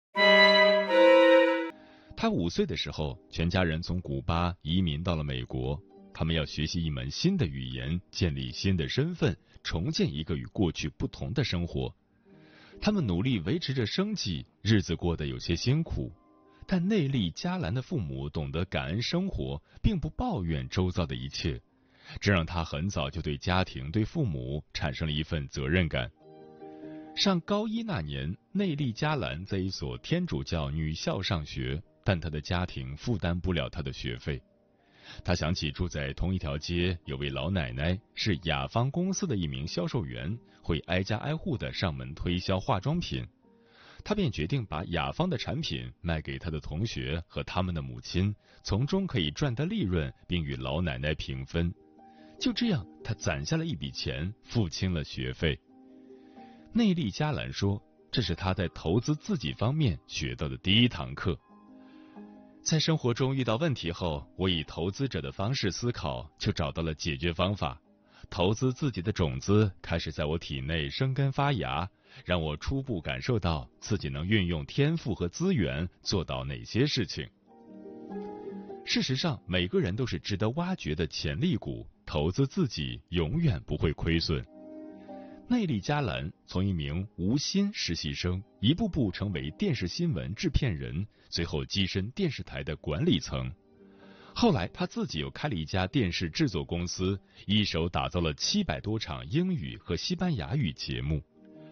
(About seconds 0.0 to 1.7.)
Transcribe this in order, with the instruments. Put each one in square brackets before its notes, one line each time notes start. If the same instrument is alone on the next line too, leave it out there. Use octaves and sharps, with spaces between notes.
[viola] G3 G#4 [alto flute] D#5 [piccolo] B5
[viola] E4 B4 [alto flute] C5 [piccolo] A#5